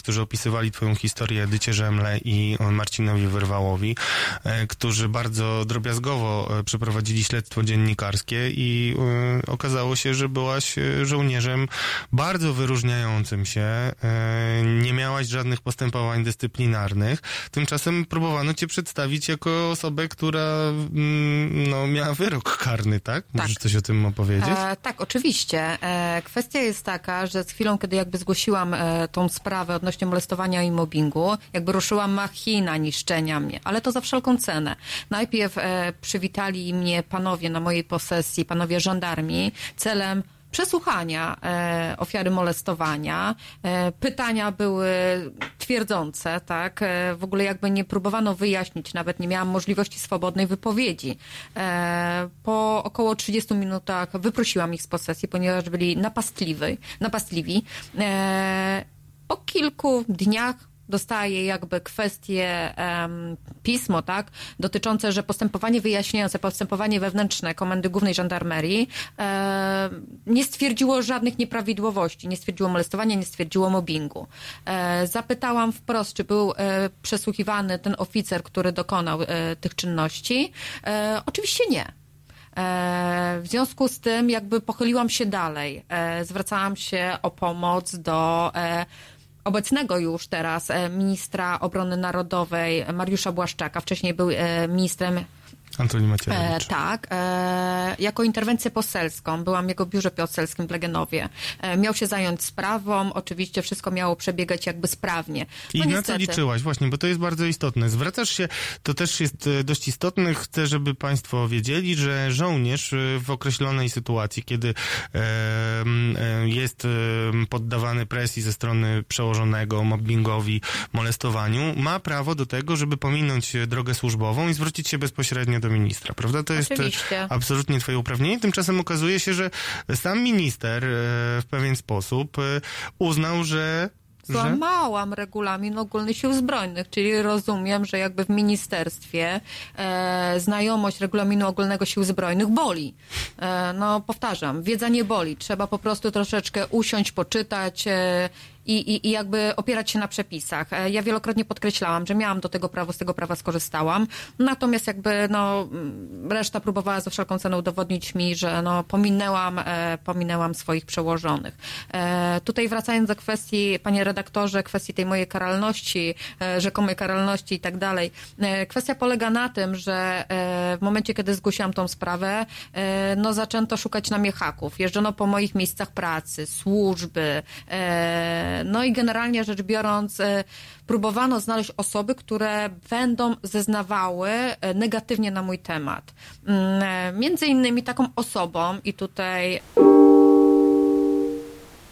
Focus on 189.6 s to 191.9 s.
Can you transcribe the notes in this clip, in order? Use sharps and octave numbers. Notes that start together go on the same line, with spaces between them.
D4 G4 A#4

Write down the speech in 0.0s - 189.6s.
którzy opisywali twoją historię Edycie Rzemle i Marcinowi Wyrwałowi, e, którzy bardzo drobiazgowo e, przeprowadzili śledztwo dziennikarskie i e, okazało się, że byłaś żołnierzem bardzo wyróżniającym się, e, nie miałaś żadnych postępowań dyscyplinarnych, tymczasem próbowano cię przedstawić jako osobę, która mm, no, miała wyrok karny, tak? Możesz coś o tym opowiedzieć? E, tak, oczywiście. E, kwestia jest taka, że z chwilą, kiedy jakby zgłosiłam e, tą sprawę odnośnie molestowania i mobbingu, jakby ruszyła machina niszczenia mnie, ale to za wszelką cenę. Najpierw e, przywitali mnie panowie na mojej posesji, panowie żandarmi, celem przesłuchania e, ofiary molestowania. E, pytania były twierdzące, tak? E, w ogóle jakby nie próbowano wyjaśnić, nawet nie miałam możliwości swobodnej wypowiedzi. E, po około 30 minutach wyprosiłam ich z posesji, ponieważ byli napastliwi. napastliwi. E, po kilku dniach dostaje jakby kwestie em, pismo, tak, dotyczące, że postępowanie wyjaśniające, postępowanie wewnętrzne Komendy Głównej Żandarmerii nie stwierdziło żadnych nieprawidłowości, nie stwierdziło molestowania, nie stwierdziło mobbingu. E, zapytałam wprost, czy był e, przesłuchiwany ten oficer, który dokonał e, tych czynności. Oczywiście nie. W związku z tym jakby pochyliłam się dalej. Zwracałam się o pomoc do obecnego już teraz e, ministra obrony narodowej Mariusza Błaszczaka. Wcześniej był e, ministrem Antoni E, Macierewicz. tak, e, jako interwencję poselską, byłam w jego biurze poselskim w Legenowie. E, miał się zająć sprawą, oczywiście wszystko miało przebiegać jakby sprawnie. I No na co niestety. liczyłaś? Właśnie, bo to jest bardzo istotne. Zwracasz się, to też jest e, dość istotne. Chcę, żeby Państwo wiedzieli, że żołnierz e, w określonej sytuacji, kiedy e, e, jest e, poddawany presji ze strony przełożonego, mobbingowi, molestowaniu, ma prawo do tego, żeby pominąć e, drogę służbową i zwrócić się bezpośrednio do ministra, prawda? To jest e, Oczywiście. absolutnie Twoje uprawnienie. Tymczasem okazuje się, że sam minister e, w pewien sposób e, uznał, że. Złamałam regulamin ogólny sił zbrojnych, czyli rozumiem, że jakby w ministerstwie e, znajomość regulaminu ogólnego sił zbrojnych boli. E, no powtarzam, wiedza nie boli. Trzeba po prostu troszeczkę usiąść, poczytać e, i, i, i jakby opierać się na przepisach. E, ja wielokrotnie podkreślałam, że miałam do tego prawo, z tego prawa skorzystałam. Natomiast jakby no mm, reszta próbowała za wszelką cenę udowodnić mi, że no pominęłam, e, pominęłam swoich przełożonych. E, tutaj wracając do kwestii, panie redaktorze, kwestii tej mojej karalności, e, rzekomej karalności i tak dalej. E, kwestia polega na tym, że e, w momencie, kiedy zgłosiłam tą sprawę, no zaczęto szukać na mnie haków. Jeżdżono po moich miejscach pracy, służby, e, no i generalnie rzecz biorąc, e, próbowano znaleźć osoby, które będą zeznawały e, negatywnie na mój temat. Mm, e, Między innymi taką osobą, i tutaj